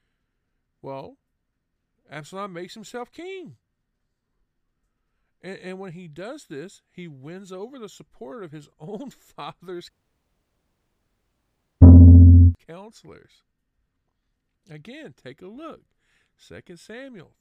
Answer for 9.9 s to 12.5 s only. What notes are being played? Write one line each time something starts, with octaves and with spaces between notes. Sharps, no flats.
F2 A3 B3 C4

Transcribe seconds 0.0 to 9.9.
Well, Absalom makes himself king. And, and when he does this, he wins over the support of his own father's